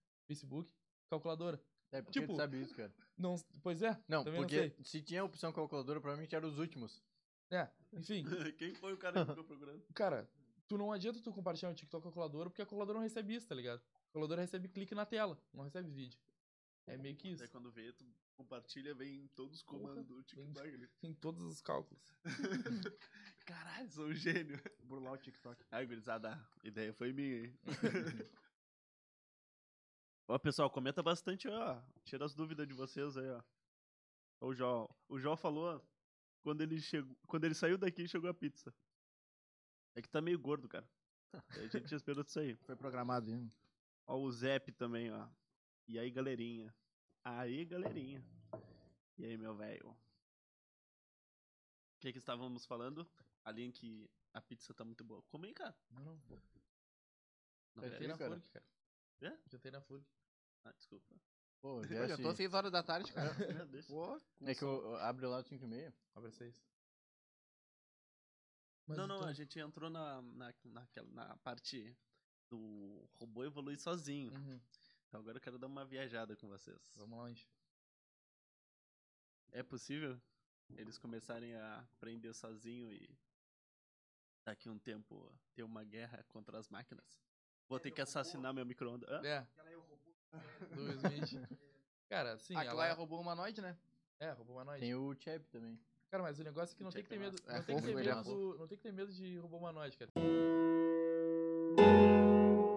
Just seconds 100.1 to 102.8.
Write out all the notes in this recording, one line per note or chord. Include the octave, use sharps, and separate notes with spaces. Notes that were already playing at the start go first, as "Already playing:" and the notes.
E3
F#2 G#3 G#4 B4 A5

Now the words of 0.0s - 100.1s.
Facebook, calculadora. É, porque Tipo- tu sabe isso, cara. Não, pois é, Não, porque não se tinha a opção calculadora, provavelmente eram os últimos. É, enfim, Quem foi o cara que ficou procurando? cara, tu não adianta tu compartilhar no TikTok com a calculadora, porque a calculadora não recebe isso, tá ligado? A calculadora recebe clique na tela, não recebe vídeo. É meio que isso. Daí quando vê, tu compartilha, vem todos os comandos do TikTok. ali. Em todos os cálculos. Caralho, sou um gênio. Burlar o TikTok. Ai, gurizada, a ideia foi minha, hein? ó, pessoal, comenta bastante, ó. Tira as dúvidas de vocês aí, ó. O Jó, o Jó falou quando ele chegou, quando ele saiu daqui, chegou a pizza. É que tá meio gordo, cara. A gente esperou isso aí. Foi programado, hein? Ó, o Zep também, ó. E aí, galerinha? Aí, galerinha. E aí, meu velho? O que que estávamos falando? Ali em que a pizza tá muito boa. Come aí, cara. Não, não. Não, Jantei na cara. Cara. É? Jantei na Furg. Ah, desculpa. Pô, Eu já tô 6 horas da tarde, cara. Deus. Pô, É que eu, eu abro lá às 5 e meia. Abre seis. Não, não, então- a gente entrou na, na, naquela, na parte do robô evoluir sozinho. Uhum. Então agora eu quero dar uma viajada com vocês. Vamos longe. É possível eles começarem a aprender sozinho e daqui a um tempo ter uma guerra contra as máquinas? Vou ter que assassinar meu micro-ondas. Hã? É. Do Smith. Cara, sim, Aquilo ela é robô humanoide, né? é robô humanoide. Tem o Chap também. Cara, mas o negócio é que não tem que ter medo, é não tem que fofo, ter ele é medo, não tem que ter medo de robô humanoide, cara.